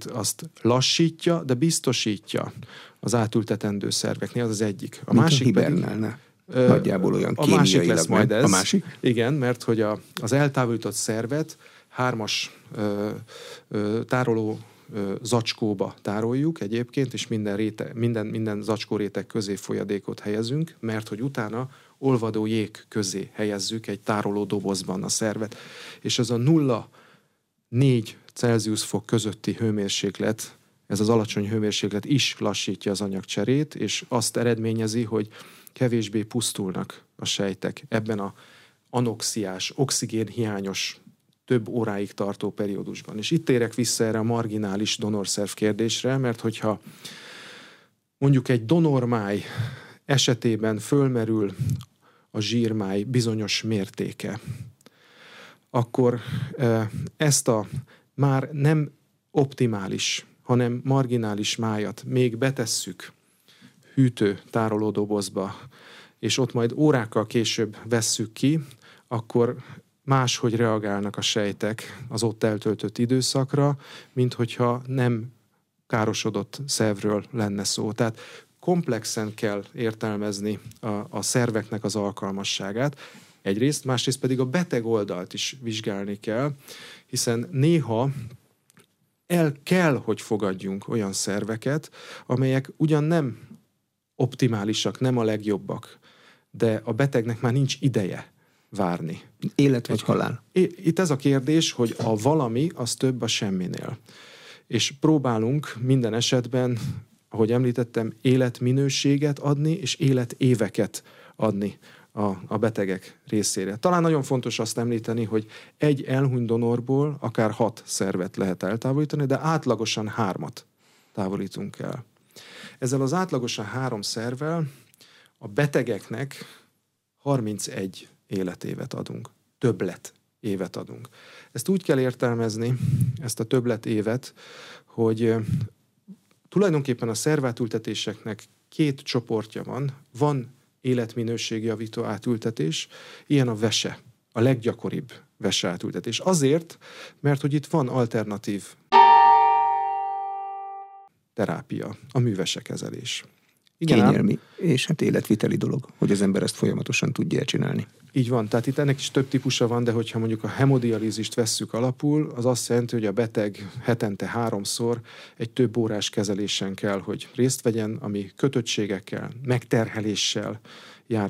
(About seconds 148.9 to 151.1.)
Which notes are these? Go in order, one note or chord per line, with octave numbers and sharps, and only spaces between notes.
G4 A4 A#5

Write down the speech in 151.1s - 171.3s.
terápia, a művesekezelés. Igen, kényelmi, és hát életviteli dolog, hogy az ember ezt folyamatosan tudja csinálni. Így van, tehát itt ennek is több típusa van, de hogyha mondjuk a hemodialízist vesszük alapul, az azt jelenti, hogy a beteg hetente háromszor egy több órás kezelésen kell, hogy részt vegyen, ami kötöttségekkel, megterheléssel jár